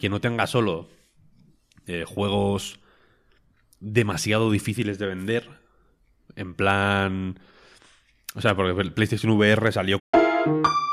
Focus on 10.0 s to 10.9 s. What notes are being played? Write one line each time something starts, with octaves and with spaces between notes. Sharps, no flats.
E4 F4 G#4 A#4 F5
D#3
D6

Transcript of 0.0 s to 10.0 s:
que no tenga solo eh, juegos demasiado difíciles de vender. En plan. O sea, porque el PlayStation VR salió